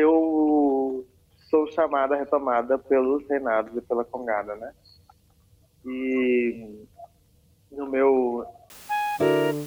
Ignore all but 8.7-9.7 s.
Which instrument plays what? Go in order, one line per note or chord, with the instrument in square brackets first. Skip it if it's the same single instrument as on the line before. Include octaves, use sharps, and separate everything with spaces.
[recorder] G#5
[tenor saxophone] D3 [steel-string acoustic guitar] E4 F#4 D5 [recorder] A#4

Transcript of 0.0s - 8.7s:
eu sou chamada, retomada pelos reinados e pela congada, né? E no meu,